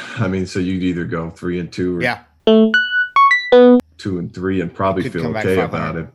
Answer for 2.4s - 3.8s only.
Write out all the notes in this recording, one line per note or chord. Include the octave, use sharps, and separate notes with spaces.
A3
F#6
C#6
B6
B3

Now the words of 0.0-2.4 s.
I mean, so you'd either go three and two or Yeah.